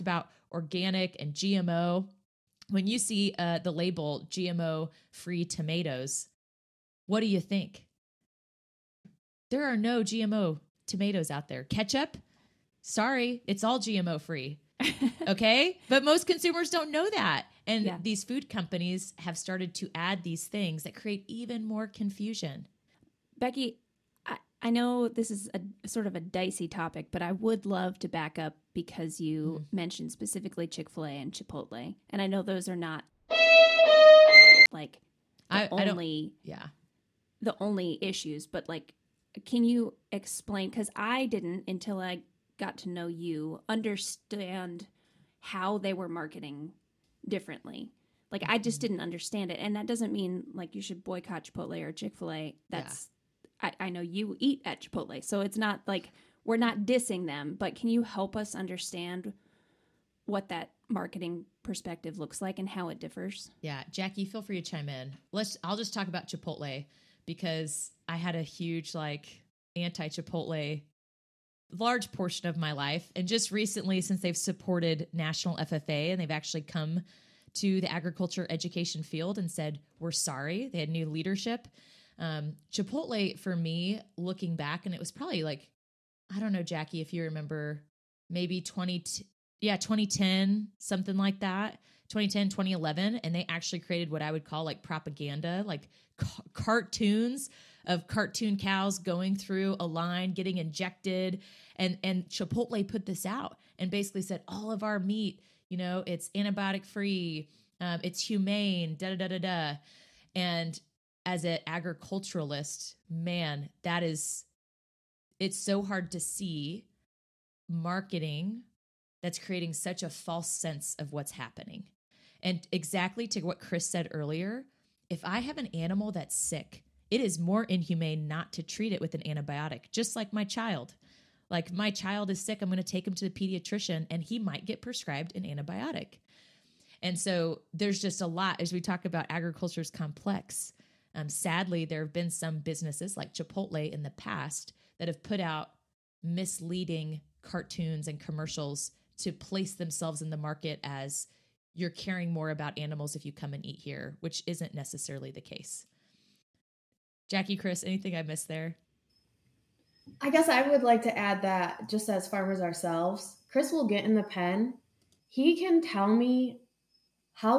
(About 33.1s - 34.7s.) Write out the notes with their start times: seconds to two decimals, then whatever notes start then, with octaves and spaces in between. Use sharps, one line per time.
33.32 E5
33.86 D#5
34.30 C7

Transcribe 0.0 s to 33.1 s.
about organic and GMO. When you see uh, the label GMO free tomatoes, what do you think? There are no GMO tomatoes out there. Ketchup? Sorry, it's all GMO free. okay? But most consumers don't know that. And yeah. these food companies have started to add these things that create even more confusion. Becky, I, I know this is a sort of a dicey topic, but I would love to back up because you mm. mentioned specifically Chick fil A and Chipotle. And I know those are not